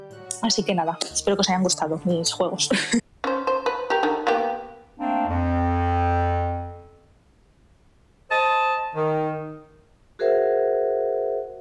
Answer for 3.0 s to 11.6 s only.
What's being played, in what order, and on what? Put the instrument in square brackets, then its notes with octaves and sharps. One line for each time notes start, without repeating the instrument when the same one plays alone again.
[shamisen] C#4 C5
C5
B4
G4 A#4
D3 D#3
A#3 B3 G4
[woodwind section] A3 A#3 C4 D4
F2
[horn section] C5 D#5 A5
D#3
[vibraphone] F#4 G#4 A#4 C5 E5 F#5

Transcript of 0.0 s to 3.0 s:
Así que nada, espero que os hayan gustado mis juegos.